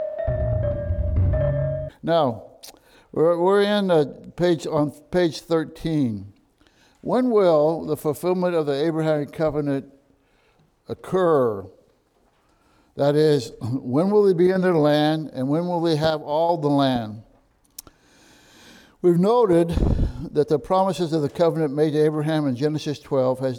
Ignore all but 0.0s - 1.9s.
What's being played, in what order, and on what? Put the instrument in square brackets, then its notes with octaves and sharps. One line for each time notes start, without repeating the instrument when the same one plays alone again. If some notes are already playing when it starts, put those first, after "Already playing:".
Already playing: [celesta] D5 D#5
E5
[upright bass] B2 [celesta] D#5
[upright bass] A#2
F2
[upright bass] F2 [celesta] D5
[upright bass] E2
F#2
F2
E2
F#2
C3
[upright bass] C#3 [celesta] D#5
[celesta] D5
D#5